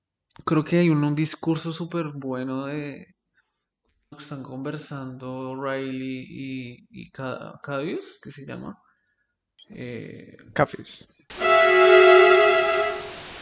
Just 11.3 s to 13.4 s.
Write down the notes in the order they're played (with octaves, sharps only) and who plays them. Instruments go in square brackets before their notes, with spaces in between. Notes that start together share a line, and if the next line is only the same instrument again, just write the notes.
[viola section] F#4 G#4 E5 F5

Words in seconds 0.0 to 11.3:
creo que hay un, un discurso súper bueno de están conversando Riley y, y Ca- Cavius, que se llama, eh, Cafés.